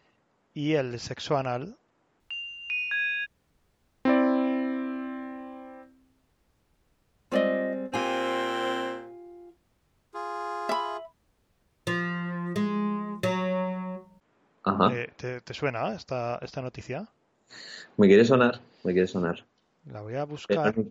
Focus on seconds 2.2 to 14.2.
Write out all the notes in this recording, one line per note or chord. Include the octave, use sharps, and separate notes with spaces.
F7
D#7
G#6
C4 E4 D5
G3 G#3 C4 F4 D5 D#5
A#2 C4 F4 G4 G#5
F4 G#4
E5 B5
F3
G#3
F#3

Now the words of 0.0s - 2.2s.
y el sexo anal.